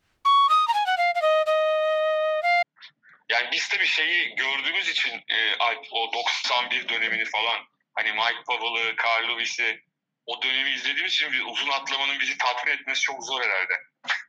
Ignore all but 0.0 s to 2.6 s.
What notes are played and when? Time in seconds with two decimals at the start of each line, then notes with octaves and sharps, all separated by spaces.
0.25 C#6
0.49 D#6
0.68 A#5
0.74 G#5
0.86 F#5
0.97 F5
1.15 F5
1.22 D#5
1.46 D#5
2.42 F5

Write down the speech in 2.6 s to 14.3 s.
Yani biz tabii şeyi gördüğümüz için e, Alp, o 91 dönemini falan hani Mike Powell'ı, Carl Lewis'i o dönemi izlediğimiz için bir uzun atlamanın bizi tatmin etmesi çok zor herhalde.